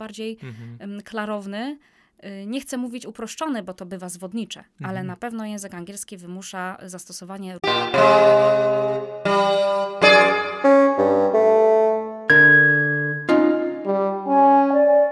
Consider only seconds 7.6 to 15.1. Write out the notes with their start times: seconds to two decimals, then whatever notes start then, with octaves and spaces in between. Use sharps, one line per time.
7.64 A#2 G4
7.94 C3 G#3
9.25 G3
10.02 F#2 G#4 D5
10.64 C#4
10.98 G2
11.33 A3
12.30 D3 A#4 G#6
13.29 C#4 D#4 F4
13.85 G3
14.27 C#4 G#5
14.73 D5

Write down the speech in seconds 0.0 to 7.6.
bardziej Mhm. em, klarowny. Y, Nie chcę mówić uproszczony, bo to bywa zwodnicze, ale Mhm. na pewno język angielski wymusza zastosowanie